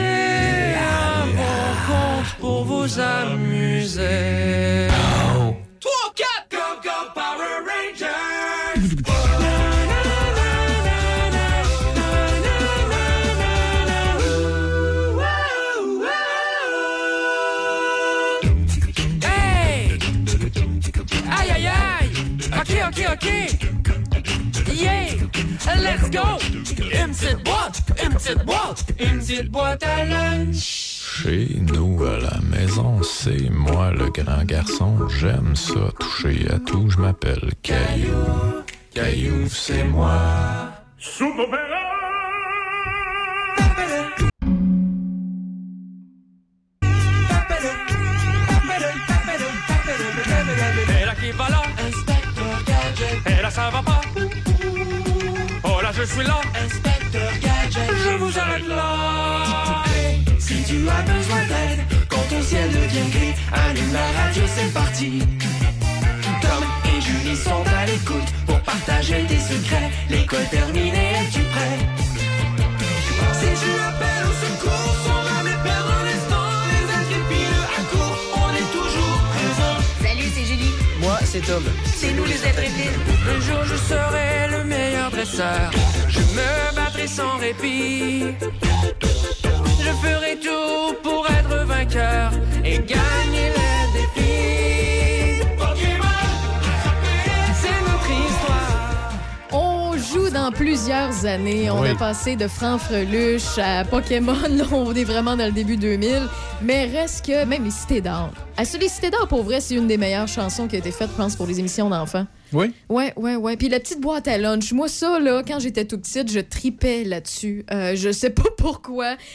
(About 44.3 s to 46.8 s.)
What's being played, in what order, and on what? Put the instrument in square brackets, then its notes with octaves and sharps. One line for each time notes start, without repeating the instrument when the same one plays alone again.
[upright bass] F#3 C4